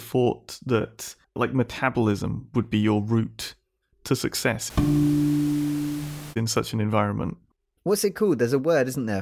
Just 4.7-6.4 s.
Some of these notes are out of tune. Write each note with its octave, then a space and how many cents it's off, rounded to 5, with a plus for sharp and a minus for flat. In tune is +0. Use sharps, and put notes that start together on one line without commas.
D3 +0 F4 +15